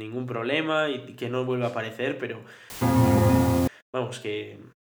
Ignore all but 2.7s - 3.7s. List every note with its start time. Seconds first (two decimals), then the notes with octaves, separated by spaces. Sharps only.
2.81 F2 A#2
2.96 A#2
3.05 G#2
3.17 F2
3.30 A#2